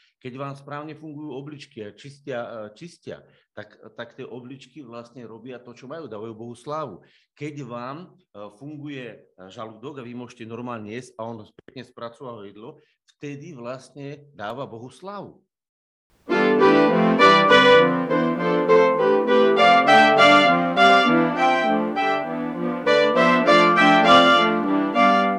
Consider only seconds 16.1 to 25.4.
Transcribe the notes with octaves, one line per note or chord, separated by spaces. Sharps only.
E3 G3 B3 D4 F4 A4
E3 A3 D4 G4 B4
F3 A3 C4
E3 G3 D4 B4 D5
D3 G3 C4 B4 D5
F3 C4
E3 B3 D4 A4 C5
F3 B3 D4 A4 C5
F3 A3 C4 A4 C5
E3 A3 D4 G4 B4
E3 A3 C4 G4 B4
F3 C4 D5 F5
D3 A3 D4 E5 G5
G3 D4 D5 F5
F3 C4
G3 C4 D5 F5
E3 B3 D4
F3 C4 E5 G5
F3 A3 D4
D3 G3 D4 E5 G5
E3 B3 D4
F3 B3 D4
D3 A3 D4 B4 D5
F3 B3 D4 C5 E5
F3 A3 D4 D5 F5
F3 A3 D4 E5 G5
F3 C4 D5 F5
F3 A3 D4
E3 G3 D4
G3 B3 D4 D5 F5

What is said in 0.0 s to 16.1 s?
Keď vám správne fungujú obličky a čistia, čistia tak, tak tie obličky vlastne robia to, čo majú, dávajú Bohu slávu. Keď vám e, funguje žalúdok a vy môžete normálne jesť a on pekne spracoval jedlo, vtedy vlastne dáva Bohu slávu.